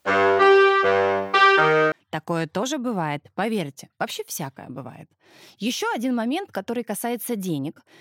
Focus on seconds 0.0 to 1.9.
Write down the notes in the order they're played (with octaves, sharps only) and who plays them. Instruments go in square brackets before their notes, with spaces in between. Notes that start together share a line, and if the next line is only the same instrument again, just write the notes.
[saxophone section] G2
G4
G2
G4
D#3